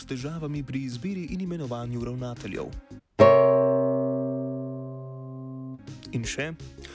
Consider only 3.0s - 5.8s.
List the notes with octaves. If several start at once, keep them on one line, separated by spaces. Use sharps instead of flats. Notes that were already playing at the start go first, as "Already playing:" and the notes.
C3 A#4 C#5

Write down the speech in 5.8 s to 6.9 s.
In še.